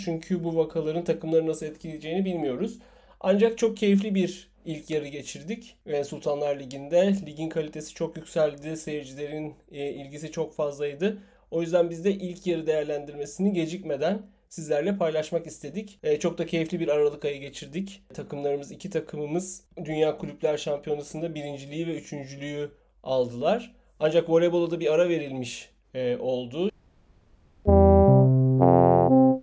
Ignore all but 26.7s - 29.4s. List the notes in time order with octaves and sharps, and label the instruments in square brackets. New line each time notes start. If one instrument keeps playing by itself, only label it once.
[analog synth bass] E2 [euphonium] G3
[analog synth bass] C3
[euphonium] F2
C4